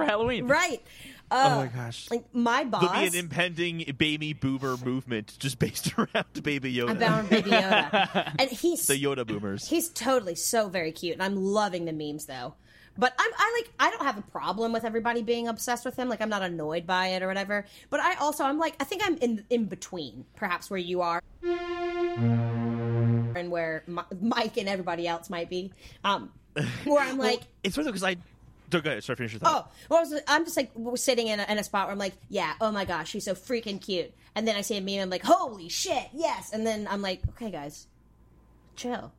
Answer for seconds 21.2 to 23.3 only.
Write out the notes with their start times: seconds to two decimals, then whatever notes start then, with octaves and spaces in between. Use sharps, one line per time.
21.41 F4
22.15 A#2